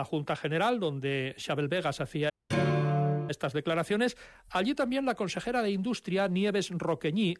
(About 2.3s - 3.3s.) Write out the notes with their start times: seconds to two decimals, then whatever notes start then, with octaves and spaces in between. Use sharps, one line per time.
2.50 D3 F#3 F4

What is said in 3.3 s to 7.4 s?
estas declaraciones. Allí también la consejera de Industria, Nieves Roqueñí,